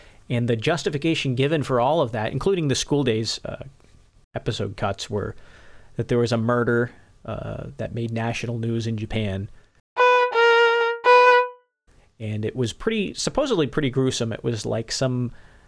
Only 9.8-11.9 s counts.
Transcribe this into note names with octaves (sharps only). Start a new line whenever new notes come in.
B4
A#4
B4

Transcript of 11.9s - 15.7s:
and it was pretty supposedly pretty gruesome. It was like some